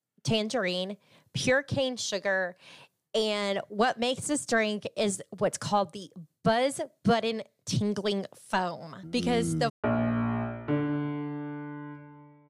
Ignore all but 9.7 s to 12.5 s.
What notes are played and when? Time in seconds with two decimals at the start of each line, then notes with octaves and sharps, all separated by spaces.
9.84 A#1
10.68 D3